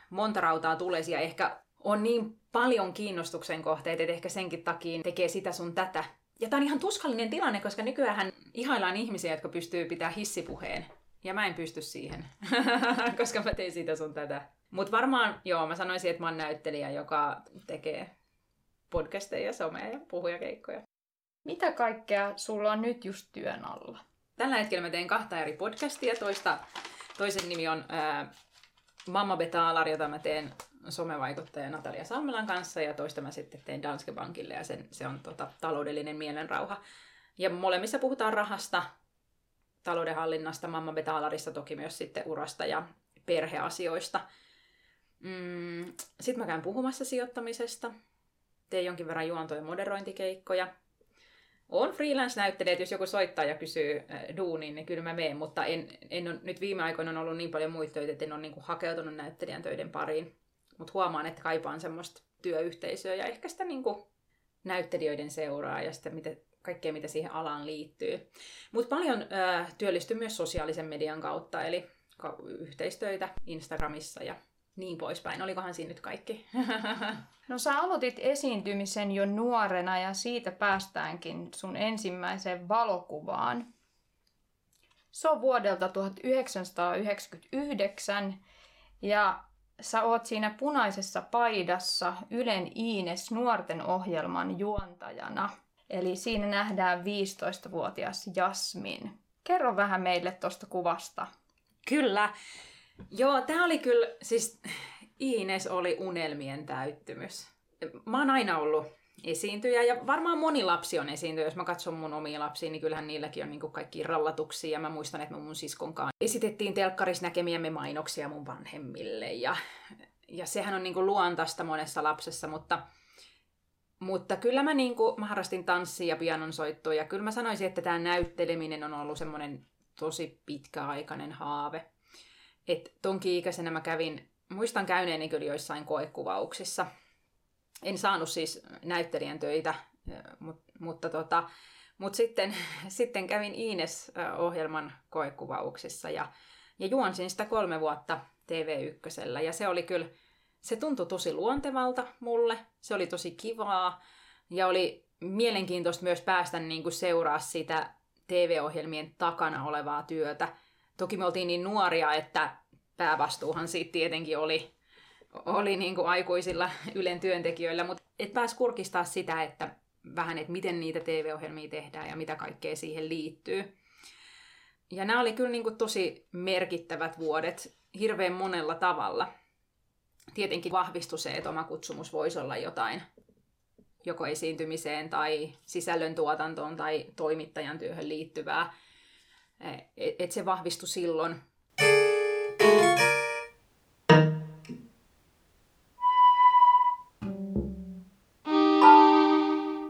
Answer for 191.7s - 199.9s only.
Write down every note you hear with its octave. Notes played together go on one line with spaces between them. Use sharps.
G#4 A4 D5 F#5
G#3 A3 E4 F#4
F4 C#6
A#4 D5 G#5
D#3
B5
F#3 G3
C#2
D#4 G4
A5 B5